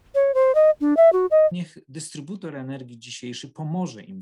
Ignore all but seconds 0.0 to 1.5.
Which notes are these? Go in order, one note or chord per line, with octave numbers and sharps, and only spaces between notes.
C#5
C5
D#5
D4
E5
F#4
D#5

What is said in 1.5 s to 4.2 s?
niech dystrybutor energii dzisiejszy pomoże im